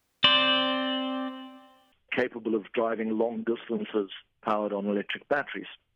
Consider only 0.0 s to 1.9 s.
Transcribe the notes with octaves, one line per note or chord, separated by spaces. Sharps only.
C4 C5 D5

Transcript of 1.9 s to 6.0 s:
capable of driving long distances powered on electric batteries.